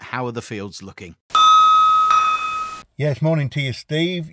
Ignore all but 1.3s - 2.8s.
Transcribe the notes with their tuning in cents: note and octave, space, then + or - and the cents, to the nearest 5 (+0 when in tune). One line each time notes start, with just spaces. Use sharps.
D#6 +40
D#6 +35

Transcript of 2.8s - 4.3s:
Yes, morning to you, Steve.